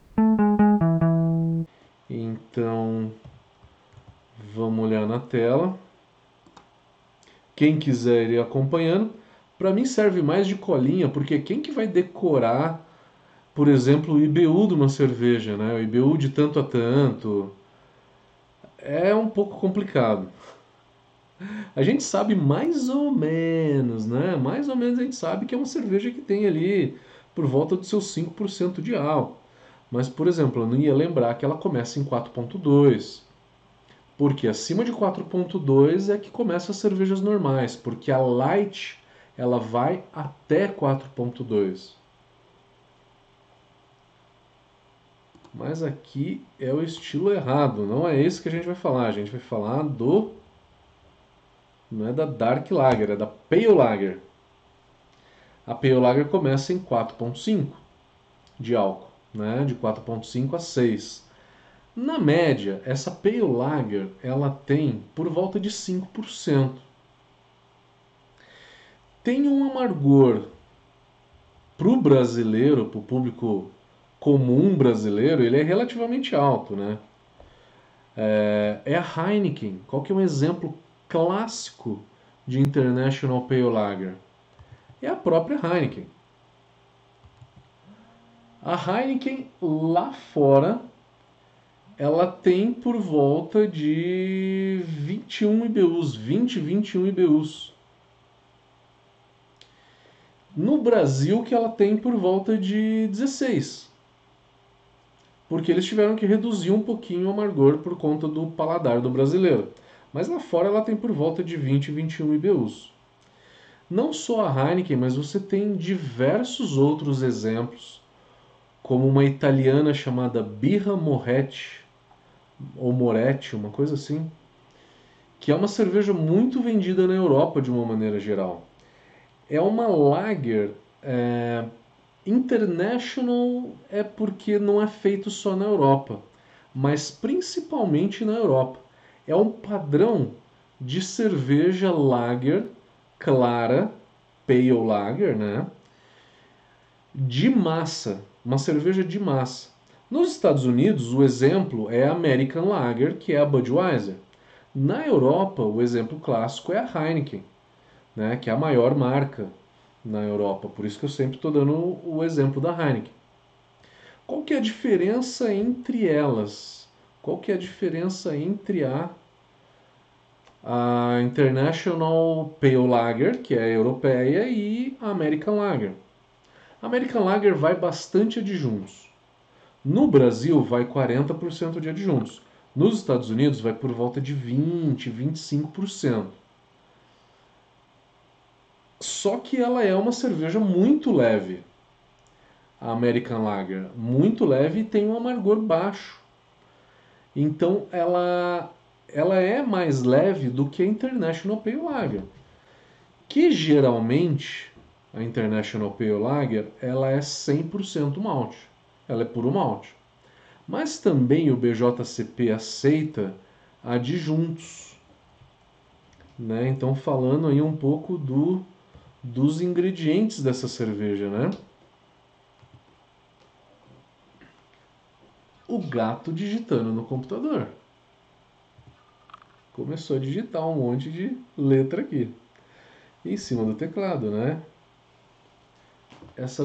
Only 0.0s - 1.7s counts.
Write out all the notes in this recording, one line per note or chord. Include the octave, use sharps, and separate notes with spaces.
A3
G#3
G#3
E3
E3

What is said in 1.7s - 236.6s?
Então, vamos olhar na tela. Quem quiser ir acompanhando, para mim serve mais de colinha, porque quem que vai decorar, por exemplo, o IBU de uma cerveja, né? O IBU de tanto a tanto, é um pouco complicado. A gente sabe mais ou menos, né? Mais ou menos a gente sabe que é uma cerveja que tem ali por volta dos seus 5% de álcool. Mas, por exemplo, eu não ia lembrar que ela começa em 4.2. Porque acima de 4.2 é que começa as cervejas normais, porque a light ela vai até 4.2. Mas aqui é o estilo errado, não é esse que a gente vai falar. A gente vai falar do não é da Dark Lager, é da Pale Lager. A Pale Lager começa em 4.5 de álcool, né? de 4.5 a 6. Na média, essa Pale Lager ela tem por volta de 5%. Tem um amargor para o brasileiro, para o público comum brasileiro, ele é relativamente alto, né? É, é a Heineken. Qual que é um exemplo clássico de International Pale Lager? É a própria Heineken. A Heineken lá fora ela tem por volta de 21 IBUs, 20, 21 IBUs. No Brasil que ela tem por volta de 16. Porque eles tiveram que reduzir um pouquinho o amargor por conta do paladar do brasileiro mas lá fora ela tem por volta de 20 21 IBUs. Não só a Heineken, mas você tem diversos outros exemplos, como uma italiana chamada Birra Moretti, ou Moretti, uma coisa assim, que é uma cerveja muito vendida na Europa de uma maneira geral. É uma lager é, international, é porque não é feito só na Europa, mas principalmente na Europa é um padrão de cerveja lager clara, pale lager, né? De massa, uma cerveja de massa. Nos Estados Unidos, o exemplo é a American Lager, que é a Budweiser. Na Europa, o exemplo clássico é a Heineken, né, que é a maior marca na Europa. Por isso que eu sempre estou dando o exemplo da Heineken. Qual que é a diferença entre elas? Qual que é a diferença entre a, a International Pale Lager, que é a europeia, e a American Lager? A American Lager vai bastante adjuntos. No Brasil vai 40% de adjuntos. Nos Estados Unidos vai por volta de 20, 25%. Só que ela é uma cerveja muito leve. A American Lager, muito leve e tem um amargor baixo. Então ela, ela é mais leve do que a International Pale Lager, que geralmente a International Pale Lager, ela é 100% malte. Ela é puro malte. Mas também o BJCP aceita adjuntos. Né? Então falando aí um pouco do, dos ingredientes dessa cerveja, né? O gato digitando no computador. Começou a digitar um monte de letra aqui. Em cima do teclado, né? Essa